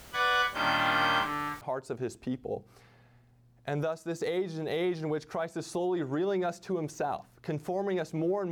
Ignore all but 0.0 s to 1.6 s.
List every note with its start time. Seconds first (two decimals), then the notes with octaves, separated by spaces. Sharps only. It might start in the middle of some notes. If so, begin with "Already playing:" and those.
0.13 B4 D5 F#5 F#6 G#6
0.54 A#2 D#3 G3 C#4 D4 G6
1.22 D3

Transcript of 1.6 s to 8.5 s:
hearts of his people. And thus, this age is an age in which Christ is slowly reeling us to himself, conforming us more and